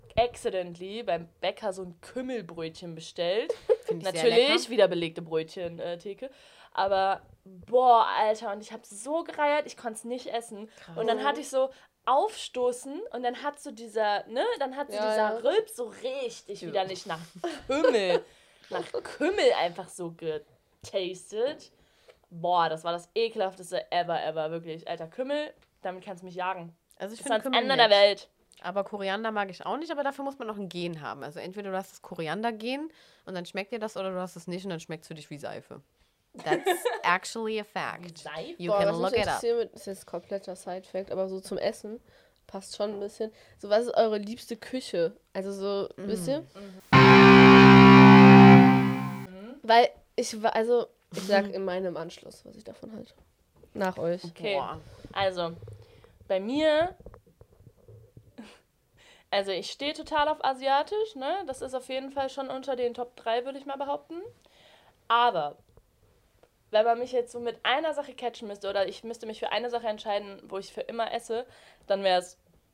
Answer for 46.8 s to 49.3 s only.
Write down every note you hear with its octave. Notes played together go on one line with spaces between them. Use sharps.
C3 G3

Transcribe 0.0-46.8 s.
accidentally beim Bäcker so ein Kümmelbrötchen bestellt. Find ich sehr Natürlich, wieder belegte Brötchen, äh, Theke. Aber, boah, Alter, und ich habe so gereiert, ich konnte es nicht essen. Und dann hatte ich so Aufstoßen und dann hat so dieser, ne, dann hat so Ja, dieser ja. Rülp so richtig wieder nicht nach Kümmel, nach Kümmel einfach so getastet. Boah, das war das ekelhafteste ever, ever, wirklich. Alter, Kümmel, damit kannst du mich jagen. Also ich Das ist finde Kümmel Ende der nett. Welt. Aber Koriander mag ich auch nicht, aber dafür muss man noch ein Gen haben. Also entweder du hast das Koriander-Gen und dann schmeckt dir das oder du hast es nicht und dann schmeckt es für dich wie Seife. That's actually a fact. Seife? You Boah, can was mich look it up. wird, ist jetzt kompletter Side-Fact, aber so zum Essen passt schon ein bisschen. So, was ist eure liebste Küche? Also so, wisst ihr?